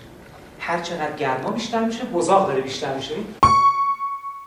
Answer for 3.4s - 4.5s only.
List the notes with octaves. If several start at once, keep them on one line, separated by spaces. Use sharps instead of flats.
C#6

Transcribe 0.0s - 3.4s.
هر چقدر گرما بیشتر میشه بزاق داره بیشتر میشه.